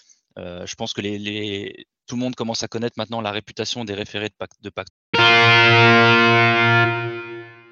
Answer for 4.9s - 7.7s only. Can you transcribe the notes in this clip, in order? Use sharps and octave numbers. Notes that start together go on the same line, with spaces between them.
F4 A#4